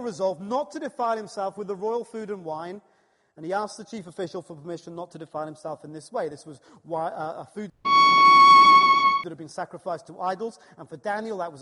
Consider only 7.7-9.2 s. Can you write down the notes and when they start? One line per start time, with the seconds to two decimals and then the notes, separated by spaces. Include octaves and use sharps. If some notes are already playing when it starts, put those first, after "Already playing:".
7.89 C#6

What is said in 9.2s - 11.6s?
that had been sacrificed to idols, and for Daniel that was